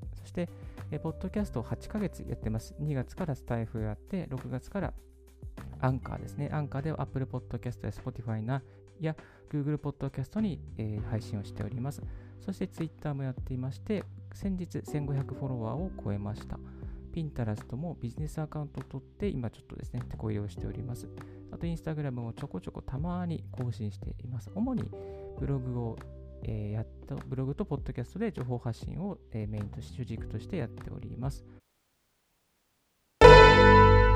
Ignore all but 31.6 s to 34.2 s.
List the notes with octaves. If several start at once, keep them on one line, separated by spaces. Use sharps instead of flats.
G1 A4 B4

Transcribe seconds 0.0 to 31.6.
そして、えー、ポッドキャストを8ヶ月やってます。2月からスタイフやって、6月から アンカーですね。アンカーでは Apple Podcast や Spotify や Google Podcast に、えー、配信をしております。そして Twitter もやっていまして、先日1500フォロワーを超えました。Pinterest もビジネスアカウントを取って、今ちょっとですね、手こ入れをしております。あと Instagram もちょこちょこたまに更新しています。主にブログを、えー、やっと、ブログとポッドキャストで情報発信を、えー、メインとして主軸としてやっております。